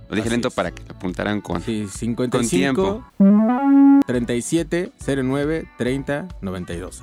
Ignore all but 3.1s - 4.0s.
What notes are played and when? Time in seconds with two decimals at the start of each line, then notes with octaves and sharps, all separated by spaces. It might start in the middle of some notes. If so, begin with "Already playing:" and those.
3.20 G3
3.30 G#3
3.39 A3
3.49 B3
3.58 C#4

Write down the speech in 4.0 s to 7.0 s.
37 09 30 92.